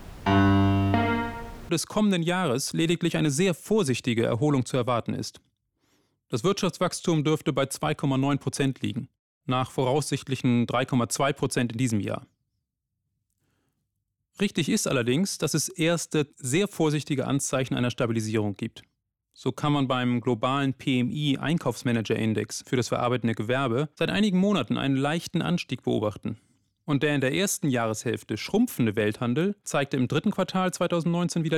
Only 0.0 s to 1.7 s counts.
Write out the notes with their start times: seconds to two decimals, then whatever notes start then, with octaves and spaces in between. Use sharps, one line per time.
0.26 G2
0.94 A#3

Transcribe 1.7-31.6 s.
des kommenden Jahres lediglich eine sehr vorsichtige Erholung zu erwarten ist. Das Wirtschaftswachstum dürfte bei 2,9 Prozent liegen, nach voraussichtlichen 3,2 Prozent in diesem Jahr. Richtig ist allerdings, dass es erste sehr vorsichtige Anzeichen einer Stabilisierung gibt. So kann man beim globalen PMI Einkaufsmanager Index für das verarbeitende Gewerbe seit einigen Monaten einen leichten Anstieg beobachten. Und der in der ersten Jahreshälfte schrumpfende Welthandel zeigte im dritten Quartal 2019 wieder